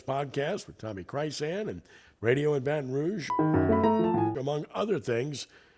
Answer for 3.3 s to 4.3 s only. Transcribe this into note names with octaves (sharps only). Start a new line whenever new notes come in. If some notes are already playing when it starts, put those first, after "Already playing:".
Already playing: B5
D#3
F#2
A3 B5
A3 A#5
F3 A5
A2 G#5